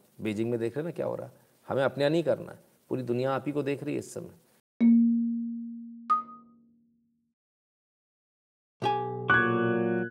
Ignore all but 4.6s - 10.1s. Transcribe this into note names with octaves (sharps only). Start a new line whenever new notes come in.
A#3
D#6
B1 G4 G#5
A#2 F#3 C#6 D6 F#6 G#6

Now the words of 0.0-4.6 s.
बीजिंग में देख रहे ना क्या हो रहा है? हमें अपने नहीं करना है। पूरी दुनिया आप ही को देख रही है इस समय।